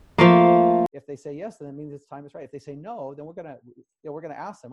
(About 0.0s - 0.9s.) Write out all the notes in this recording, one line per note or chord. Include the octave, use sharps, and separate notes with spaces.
F3 A3 A#3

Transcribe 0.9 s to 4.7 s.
If they say yes, then it means it's time is right. If they say no, then we're going to you know, we're going to ask them.